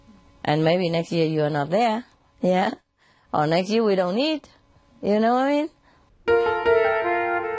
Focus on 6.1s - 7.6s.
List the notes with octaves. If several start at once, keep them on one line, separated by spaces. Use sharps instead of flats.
F4 A#4
A4
A4 A#4 E5
G5
F4
A4